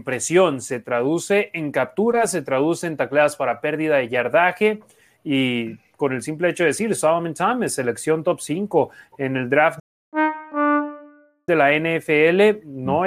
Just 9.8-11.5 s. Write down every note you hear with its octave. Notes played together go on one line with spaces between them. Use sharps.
D#4
D4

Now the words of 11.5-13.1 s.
de la NFL, no